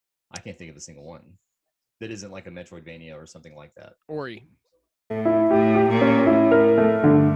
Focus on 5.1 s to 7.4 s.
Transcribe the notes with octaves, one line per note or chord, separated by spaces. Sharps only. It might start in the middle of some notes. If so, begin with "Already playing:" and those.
Already playing: A2 A3
E4
A2 G4
G4
A#2
C#4
A2 E4
A#4
A3
G2 D3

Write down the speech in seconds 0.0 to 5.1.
I can't think of a single one that isn't like a Metroidvania or something like that. Ori.